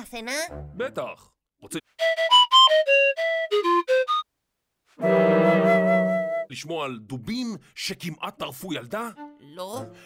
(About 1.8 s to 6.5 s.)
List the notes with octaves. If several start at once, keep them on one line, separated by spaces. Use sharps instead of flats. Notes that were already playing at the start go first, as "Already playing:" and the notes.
E5
E5
B5
C6
D#5
C#5
E5
G#4
F4
C5
D#6
D#3 E3 F#3 G3 E5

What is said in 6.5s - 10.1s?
לשמוע על דובים שכמעט טרפו ילדה? לא,